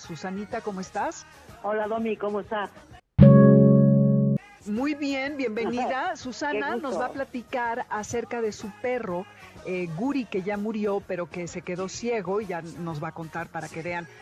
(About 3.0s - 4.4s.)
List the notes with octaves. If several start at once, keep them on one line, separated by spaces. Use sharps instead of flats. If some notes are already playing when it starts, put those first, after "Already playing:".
C#3 F#3 G#3 C#5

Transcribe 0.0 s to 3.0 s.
Susanita, ¿cómo estás? Hola Domi, ¿cómo estás?